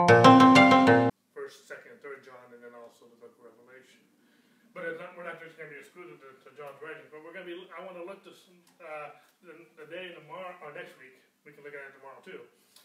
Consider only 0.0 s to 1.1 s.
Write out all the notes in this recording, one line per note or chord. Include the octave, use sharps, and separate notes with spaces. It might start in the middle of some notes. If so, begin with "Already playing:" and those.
Already playing: F3
A#2
C4
C4
G3 F5
C4
A#2